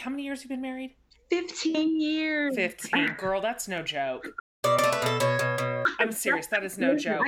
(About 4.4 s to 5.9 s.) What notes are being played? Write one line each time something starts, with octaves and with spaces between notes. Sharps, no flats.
B2 D5
D5
A3
B4
B2 A4
B2 C#5
B2
B2